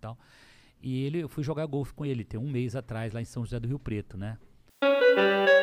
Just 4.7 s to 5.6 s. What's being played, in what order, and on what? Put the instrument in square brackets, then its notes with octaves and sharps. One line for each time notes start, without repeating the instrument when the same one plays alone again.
[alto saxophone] C#4
B4
G3
C#5